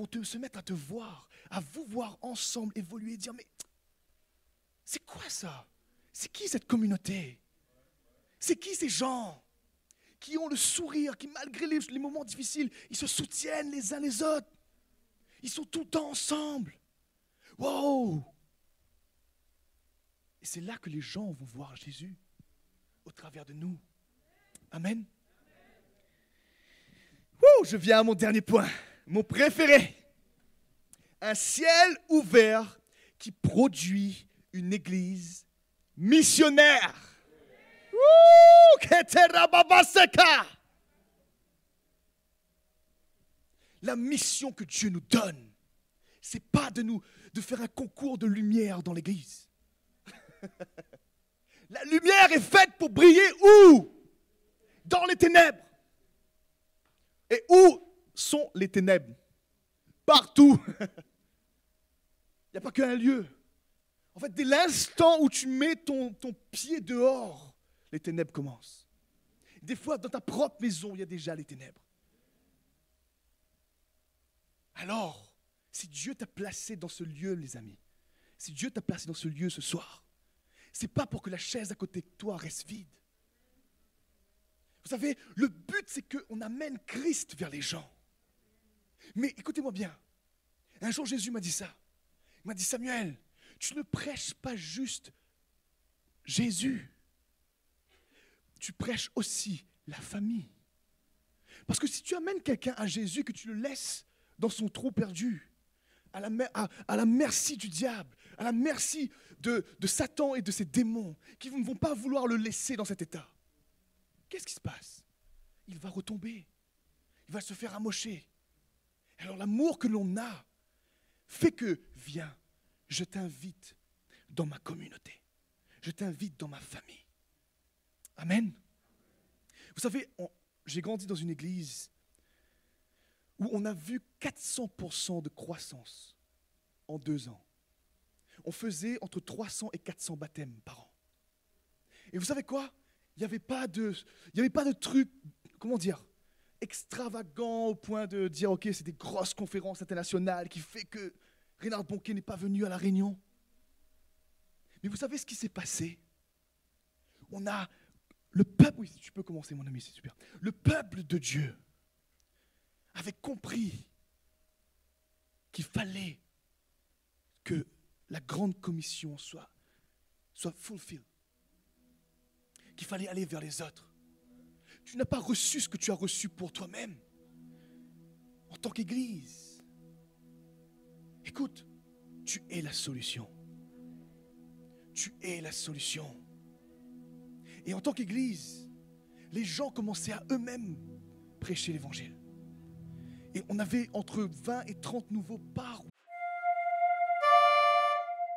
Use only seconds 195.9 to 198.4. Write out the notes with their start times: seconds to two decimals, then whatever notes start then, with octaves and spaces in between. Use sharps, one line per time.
196.08 F5
197.22 D5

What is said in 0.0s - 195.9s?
vont se mettre à te voir, à vous voir ensemble évoluer, dire, mais c'est quoi ça? C'est qui cette communauté? C'est qui ces gens qui ont le sourire, qui malgré les, moments difficiles, ils se soutiennent les uns les autres? Ils sont tout le temps ensemble. Wow! Et c'est là que les gens vont voir Jésus au travers de nous. Amen. Wouh, je viens à mon dernier point, mon préféré. Un ciel ouvert qui produit une église missionnaire. La mission que Dieu nous donne, c'est pas de nous de faire un concours de lumière dans l'église. La lumière est faite pour briller où? Dans les ténèbres. Et où sont les ténèbres? Partout. Il n'y a pas qu'un lieu. En fait, dès l'instant où tu mets ton pied dehors, les ténèbres commencent. Des fois, dans ta propre maison, il y a déjà les ténèbres. Alors, si Dieu t'a placé dans ce lieu, les amis, si Dieu t'a placé dans ce lieu ce soir, c'est pas pour que la chaise à côté de toi reste vide. Vous savez, le but, c'est qu'on amène Christ vers les gens. Mais écoutez-moi bien. Un jour, Jésus m'a dit ça. Il m'a dit, Samuel, tu ne prêches pas juste Jésus. Tu prêches aussi la famille. Parce que si tu amènes quelqu'un à Jésus, que tu le laisses dans son trou perdu, à la, merci du diable, à la merci de, de Satan et de ses démons, qui ne vont pas vouloir le laisser dans cet état. Qu'est-ce qui se passe? Il va retomber, il va se faire amocher. Alors l'amour que l'on a fait que, viens, je t'invite dans ma communauté, je t'invite dans ma famille. Amen. Vous savez, j'ai grandi dans une église où on a vu 400% de croissance en deux ans. On faisait entre 300 et 400 baptêmes par an. Et vous savez quoi? Il n'y avait pas de, truc, comment dire, extravagant au point de dire, ok, c'est des grosses conférences internationales qui fait que Renard Bonquet n'est pas venu à la réunion. Mais vous savez ce qui s'est passé? On a le peuple, oui, tu peux commencer mon ami, c'est super. Le peuple de Dieu avait compris qu'il fallait que la grande commission soit, soit fulfilled. Qu'il fallait aller vers les autres. Tu n'as pas reçu ce que tu as reçu pour toi-même en tant qu'Église. Écoute, tu es la solution. Tu es la solution. Et en tant qu'Église, les gens commençaient à eux-mêmes prêcher l'Évangile. Et on avait entre 20 et 30 nouveaux par